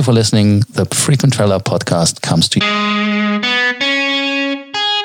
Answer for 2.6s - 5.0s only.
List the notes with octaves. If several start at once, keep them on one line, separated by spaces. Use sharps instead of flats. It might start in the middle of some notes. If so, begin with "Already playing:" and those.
G#3
B3
C#4
G#4